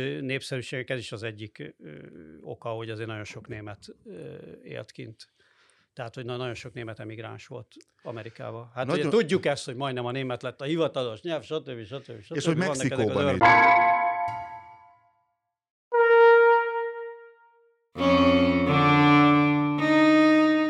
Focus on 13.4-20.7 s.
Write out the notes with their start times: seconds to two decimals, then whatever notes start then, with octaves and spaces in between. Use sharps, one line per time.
13.41 F5 A5 B5 C6 G#6 C#7
15.94 A#4
17.97 F2 C#4
18.67 D3 D4
19.79 D#4